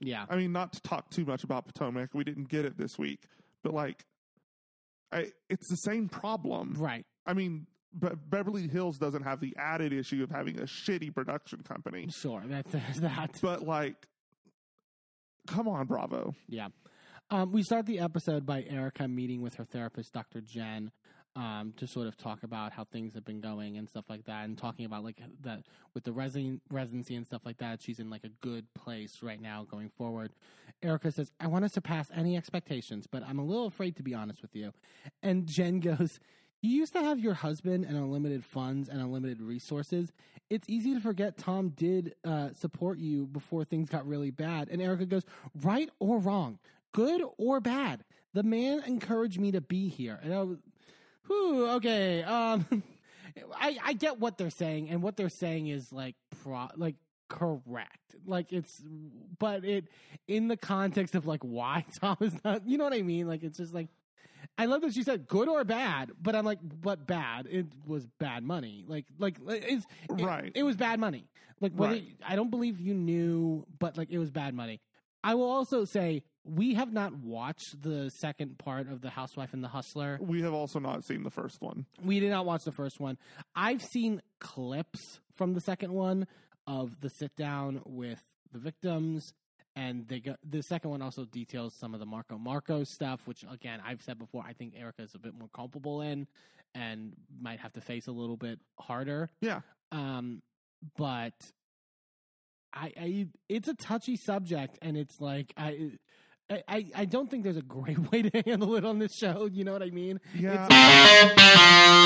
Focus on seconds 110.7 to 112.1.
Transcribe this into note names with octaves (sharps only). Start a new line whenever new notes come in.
C3
C#3
G#3
G3
F3